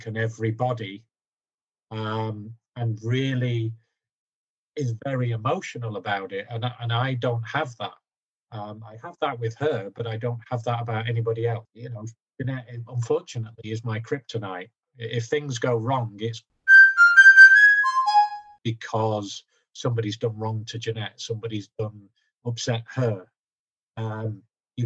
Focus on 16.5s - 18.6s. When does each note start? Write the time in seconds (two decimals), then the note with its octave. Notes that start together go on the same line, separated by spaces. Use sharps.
16.68 G6
16.97 F6
17.16 G6
17.36 G6
17.54 G#6
17.84 C6
18.06 G#5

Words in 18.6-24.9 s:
because somebody's done wrong to Jeanette. Somebody's done upset her. Um, you